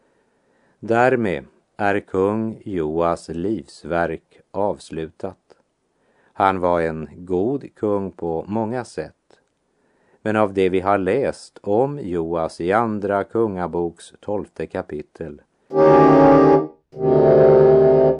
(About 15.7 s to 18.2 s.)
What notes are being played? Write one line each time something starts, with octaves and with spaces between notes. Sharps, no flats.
D2 D#3 A#3 C#4 D#4 G4
D2 C3 D#3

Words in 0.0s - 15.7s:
Därmed är kung Joas livsverk avslutat. Han var en god kung på många sätt. Men av det vi har läst om Joas i Andra Kungaboks tolfte kapitel